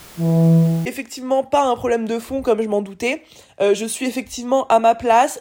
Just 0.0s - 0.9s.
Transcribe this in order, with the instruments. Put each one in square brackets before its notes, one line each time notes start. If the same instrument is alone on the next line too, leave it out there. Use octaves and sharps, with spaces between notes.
[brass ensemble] E3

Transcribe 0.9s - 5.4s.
effectivement pas un problème de fond comme je m'en doutais. Euh, je suis effectivement à ma place,